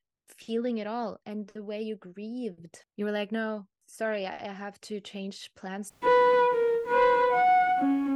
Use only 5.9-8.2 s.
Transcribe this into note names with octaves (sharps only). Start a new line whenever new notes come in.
B4
A#4
B4 C5
F#5
C#4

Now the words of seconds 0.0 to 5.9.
feeling it all. And the way you grieved, you were like, no, sorry, I have to change plans